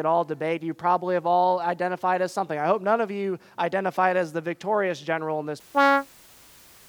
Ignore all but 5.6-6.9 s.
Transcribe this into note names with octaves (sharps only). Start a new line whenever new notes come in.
C#4